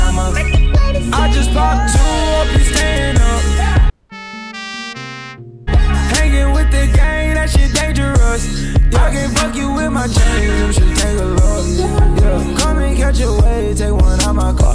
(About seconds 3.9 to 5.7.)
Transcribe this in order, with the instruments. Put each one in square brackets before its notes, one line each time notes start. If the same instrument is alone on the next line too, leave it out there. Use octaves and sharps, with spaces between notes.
[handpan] G3 [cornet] A4
[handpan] A3
[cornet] G4
[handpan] A#3
[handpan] C3 [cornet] C4
[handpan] A#2